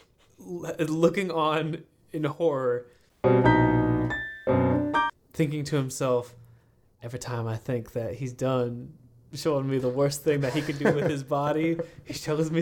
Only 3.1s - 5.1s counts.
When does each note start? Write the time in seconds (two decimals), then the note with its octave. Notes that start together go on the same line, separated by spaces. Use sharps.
3.24 B2 G3 C4
3.44 A#1 B2 D#4 A#5 G6 B6
4.10 A6
4.47 F#2 B2 C4
4.71 D4
4.94 A#5 D6 G6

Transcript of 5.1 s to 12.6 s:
thinking to himself, every time I think that he's done showing me the worst thing that he could do with his body, he shows me